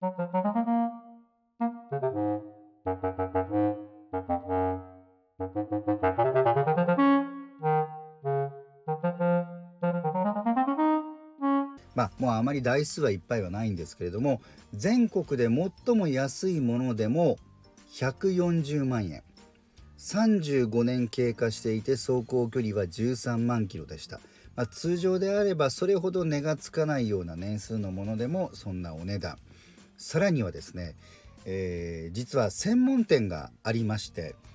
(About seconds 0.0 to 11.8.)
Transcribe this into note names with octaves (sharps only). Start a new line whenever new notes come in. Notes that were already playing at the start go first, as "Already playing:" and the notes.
F#3
F3
F#3
G#3
A#3
A#3
A#3
C#3
C3
G#2
F#2
F#2
F#2
F#2
G#2
F#2
F2
F#2
F#2
G#2
G#2
G#2
F#2
A#2
C3
C3
A#2
C#3
D#3
F3
F3
C#4
D#3
C#3
D#3
F3
F3
F3
F3
D#3
F#3
G#3
G#3
A#3
C4
C#4
D#4
C#4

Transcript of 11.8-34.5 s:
まあもうあまり台数はいっぱいはないんですけれども全国で最も安いものでも 140万円 35年経過していて走行距離は13万キロでした、まあ、通常であればそれほど値がつかないような年数のものでもそんなお値段さらにはですね、えー、実は専門店がありまして